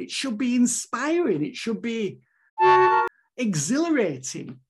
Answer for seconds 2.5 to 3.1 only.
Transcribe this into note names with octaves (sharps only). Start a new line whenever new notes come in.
F#4 A5
A5
A#4